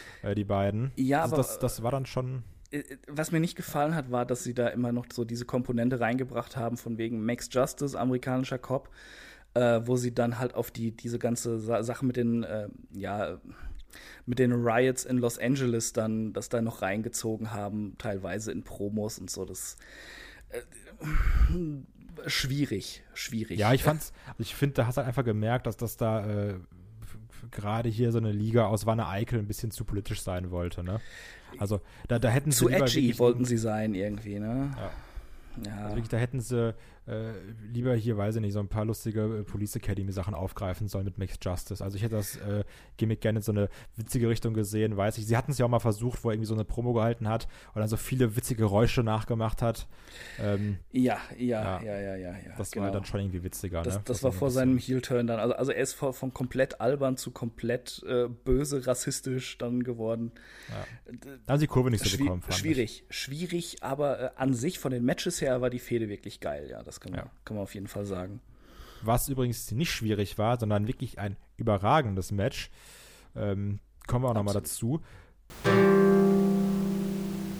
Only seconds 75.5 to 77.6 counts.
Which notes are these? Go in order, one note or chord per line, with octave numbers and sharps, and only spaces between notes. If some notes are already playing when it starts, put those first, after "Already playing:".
E3 F3 G3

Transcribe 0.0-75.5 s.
äh, die beiden. Ja, also aber das, das war dann schon äh, was mir nicht gefallen hat, war, dass sie da immer noch so diese Komponente reingebracht haben, von wegen Max Justice, amerikanischer Cop, äh, wo sie dann halt auf die, diese ganze Sa Sache mit den, äh, ja, mit den Riots in Los Angeles dann, das da noch reingezogen haben, teilweise in Promos und so, das, äh, schwierig, schwierig. Ja, ich fand's, ich finde, da hast du halt einfach gemerkt, dass das da, äh, gerade hier so eine Liga aus Wanne Eickel ein bisschen zu politisch sein wollte, ne? Also da, da hätten sie zu edgy wollten sie sein irgendwie, ne? Ja. Ja. Also wirklich, da hätten sie äh, lieber hier, weiß ich nicht, so ein paar lustige äh, Police Academy-Sachen aufgreifen sollen mit Mixed Justice. Also ich hätte das äh, Gimmick gerne in so eine witzige Richtung gesehen, weiß ich. Sie hatten es ja auch mal versucht, wo er irgendwie so eine Promo gehalten hat und dann so viele witzige Geräusche nachgemacht hat. Ähm, ja, ja, ja, ja, ja, ja. Das genau. war dann schon irgendwie witziger. Das, ne? das war vor seinem Heel-Turn dann. Also, also er ist von, von komplett albern zu komplett äh, böse, rassistisch dann geworden. Ja. Da haben sie Kurve nicht so Schwi bekommen. Schwierig, ich. schwierig, aber äh, an sich von den Matches her war die Fehde wirklich geil. Ja, das kann man, ja. kann man auf jeden Fall sagen. Was übrigens nicht schwierig war, sondern wirklich ein überragendes Match. Ähm, kommen wir auch nochmal dazu.